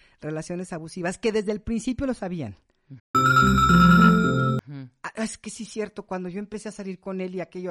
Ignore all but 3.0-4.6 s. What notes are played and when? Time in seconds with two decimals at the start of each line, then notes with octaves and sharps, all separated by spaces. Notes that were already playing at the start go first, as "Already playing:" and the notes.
3.14 C3 E6
3.26 F6
3.36 E6
3.42 C2
3.47 F6
3.58 E6
3.69 F3 F6
3.80 E6
3.91 F6
3.97 A3 E6
4.24 C3